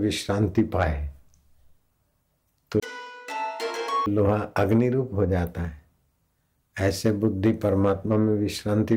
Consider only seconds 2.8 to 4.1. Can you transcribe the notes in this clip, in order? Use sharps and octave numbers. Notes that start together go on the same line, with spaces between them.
B4 B5
E5 A5 A#5
F4 A#4 C#5 E5
A#4 C5 G#5
C#6